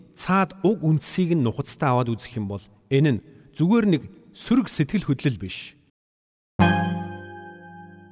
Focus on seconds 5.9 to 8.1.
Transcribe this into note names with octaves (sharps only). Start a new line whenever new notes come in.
G2 F3 G#5 G6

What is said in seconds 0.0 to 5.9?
цаад уг үндсийг нь нухацтай аваад үзэх юм бол энэ нь зүгээр нэг сөрөг сэтгэл хөдлөл биш